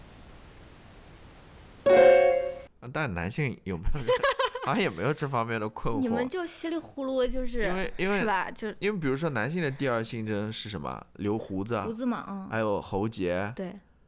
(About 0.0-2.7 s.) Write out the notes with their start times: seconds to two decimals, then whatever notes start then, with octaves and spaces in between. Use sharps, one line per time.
1.86 C#5
1.89 F#4
1.93 F5
1.96 C5